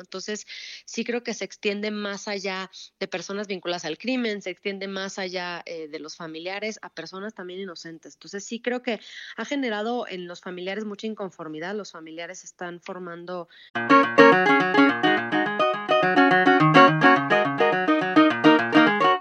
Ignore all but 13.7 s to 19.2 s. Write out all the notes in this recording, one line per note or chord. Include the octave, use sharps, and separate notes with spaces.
A#2
A#3 C#4 A#4 C#5
A#2
A#3 C#4 A#4 C#5
F#3
C#4 G#4
F#3
C#4 G#4
A#2
G#3 D#4 F#4
A#2
G#3 D#4 F#4
G#3
F#4 D#5
G#3
F#4 D#5
F#3
C#4 F#4
F#3
C#4 F#4
D#3
A#3 C#4 F#4 C#5
D#3
A#3 C#4 F#4 C#5
C#3
G#3 F#4 A#4 D#5
C#3
G#3 F#4 A#4 D#5
F#3
D#4 A#4 D#5
F#3
D#4 A#4 D#5
A#2
A#3 D#4 A#4
A#2
A#3 D#4 A#4
G#3
F#4 A#4 C#5